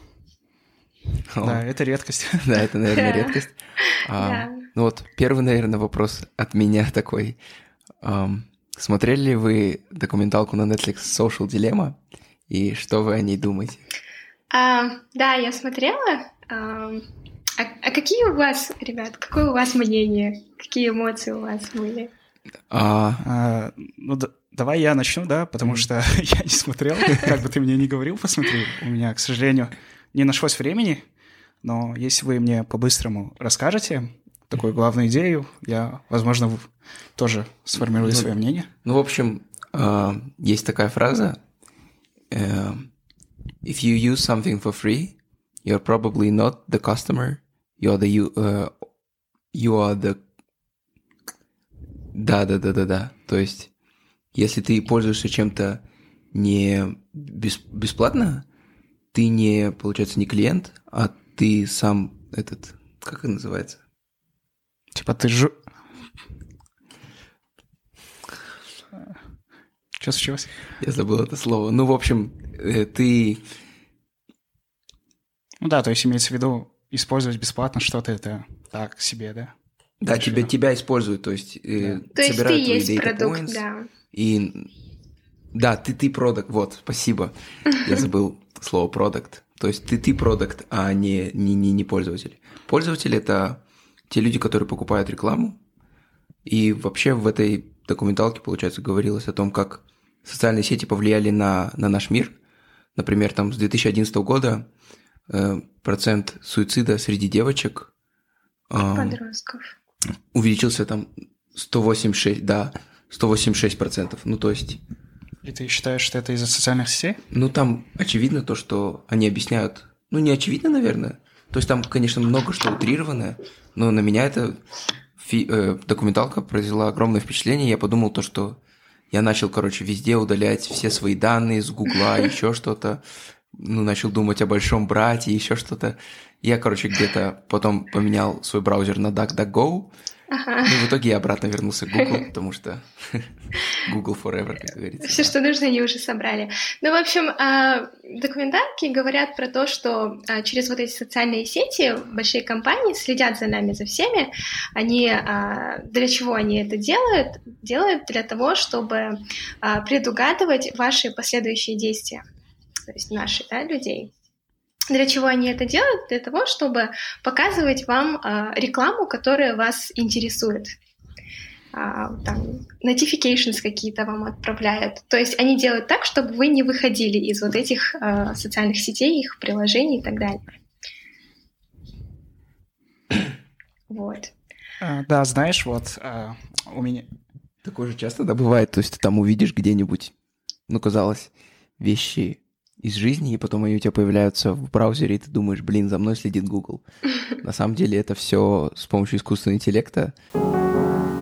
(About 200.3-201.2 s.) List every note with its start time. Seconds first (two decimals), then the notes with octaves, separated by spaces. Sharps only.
200.34 D#2 C#3 F#3 G#4
200.54 F#4
200.73 D#2 C#3 F#3